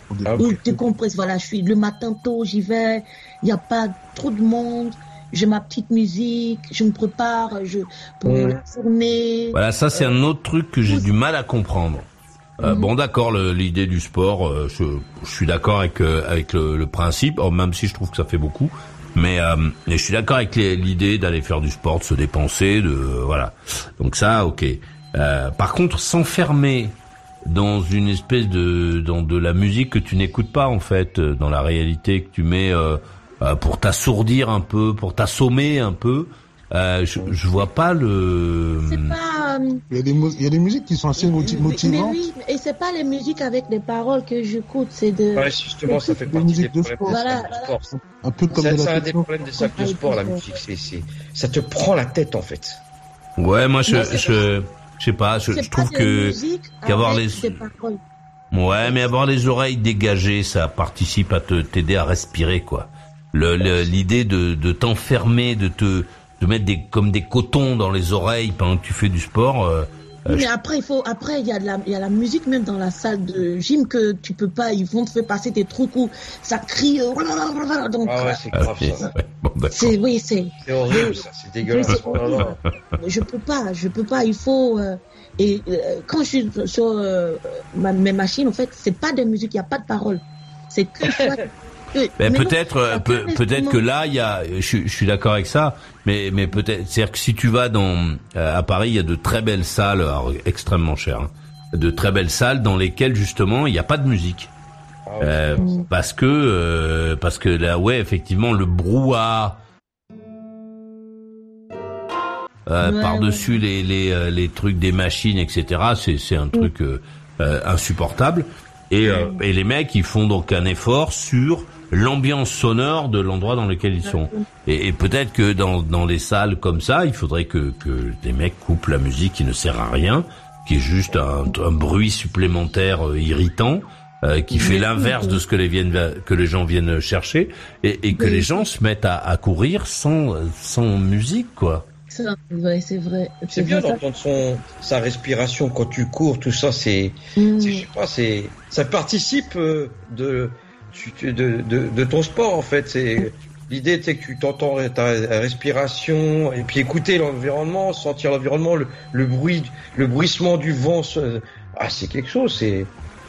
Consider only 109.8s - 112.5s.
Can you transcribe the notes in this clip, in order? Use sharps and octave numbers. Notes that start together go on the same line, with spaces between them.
A3
G4 A#4 E5
C4 F4 A#4 G#5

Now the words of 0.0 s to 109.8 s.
Ah, Où ok. tu compresses. Voilà, je suis le matin tôt, j'y vais. Il n'y a pas trop de monde. J'ai ma petite musique. Je me prépare. Je pour Mm. la journée. Voilà, ça c'est un autre truc que j'ai du mal à comprendre. Euh, Bon, d'accord, l'idée du sport, euh, je, suis d'accord avec euh, avec le, principe, oh, même si je trouve que ça fait beaucoup. Mais, mais je suis d'accord avec l'idée d'aller faire du sport, de se dépenser, de voilà. Donc ça, ok. Par contre, s'enfermer dans une espèce de dans de la musique que tu n'écoutes pas en fait, dans la réalité que tu mets pour t'assourdir un peu, pour t'assommer un peu. Euh, je, je vois pas le. C'est pas. euh, Il y a des, il y a des musiques qui sont assez moti- mais motivantes. oui, et c'est pas les musiques avec des paroles que j'écoute. C'est de. Ouais, justement, ça fait Des partie des musiques de problèmes sport. des Voilà, de sport. Un peu comme C'est de c'est la un des problèmes des salles de sport, la musique. C'est, c'est, ça te prend la tête, en fait. Ouais, moi je je je sais pas, je, trouve que qu'avoir les- des ouais, mais avoir les oreilles dégagées, ça participe à te t'aider à respirer quoi. Le le- l'idée de de t'enfermer, de te de mettre des comme des cotons dans les oreilles pendant que tu fais du sport. euh, Oui, euh, mais après, il faut, après, il y a de la, il y a la musique même dans la salle de gym que tu peux pas, ils vont te faire passer des trucs où ça crie, euh, donc, Ah ouais, c'est grave, ça. ouais, bon, d'accord. c'est, oui, c'est, C'est horrible, ça. C'est oui, dégueulasse. je peux pas, je peux pas, il faut, euh, et euh, quand je suis sur euh, ma- mes machines, en fait, c'est pas de musique, il y a pas de paroles. C'est que, soit- que- Ben, peut-être, euh, peut-être que là, il y a, je, suis- je suis d'accord avec ça, mais mais peut-être, c'est-à-dire que si tu vas dans euh, à Paris, il y a de très belles salles, alors, extrêmement chères, hein, de très belles salles dans lesquelles justement il n'y a pas de musique. Ah ouais. Euh, Mm. parce que euh, parce que là ouais effectivement le brouhaha